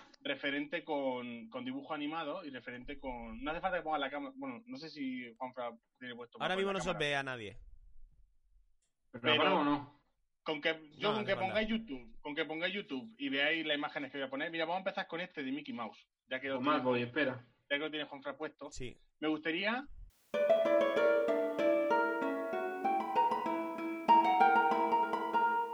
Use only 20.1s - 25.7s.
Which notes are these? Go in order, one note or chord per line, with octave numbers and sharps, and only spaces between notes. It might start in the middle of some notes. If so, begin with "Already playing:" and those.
B4 D5
E5
E4 D5
C#5
A#4 D5
D4 E5
E4 D5
A#4
C#4 E5
F#4
E4 G5
B5
B4 A#5
B5
E4
E4
E4 A#5
F#5
A#4 G5
A#5
E4 B5
A#5
A#4
B5
A#4 A#5